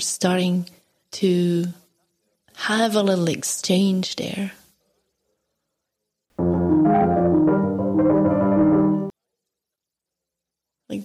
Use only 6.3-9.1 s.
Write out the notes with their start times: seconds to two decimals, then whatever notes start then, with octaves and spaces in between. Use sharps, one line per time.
6.39 F2
6.54 F2
6.69 D#3
6.85 G#3 F5
6.94 G5
7.00 F2 F5
7.16 F2 D5
7.32 D#3
7.47 G3 A#4
7.63 G2
7.78 G2 C5
7.94 D#3 C5
8.10 G3 D5
8.24 G2 C5
8.30 D5
8.41 G2
8.51 D5
8.56 D#3
8.72 G3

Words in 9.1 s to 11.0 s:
Like